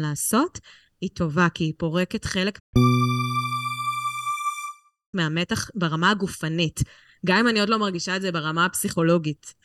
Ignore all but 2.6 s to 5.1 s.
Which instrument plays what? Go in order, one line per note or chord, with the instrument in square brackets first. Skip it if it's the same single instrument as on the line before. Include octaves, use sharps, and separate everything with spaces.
[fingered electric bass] B2 [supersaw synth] D6